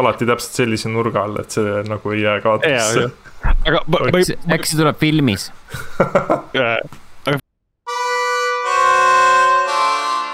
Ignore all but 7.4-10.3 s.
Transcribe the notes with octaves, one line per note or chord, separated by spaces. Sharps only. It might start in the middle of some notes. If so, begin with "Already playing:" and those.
B4 B5 D6
F#4 C5 C#5
A3 D4 F4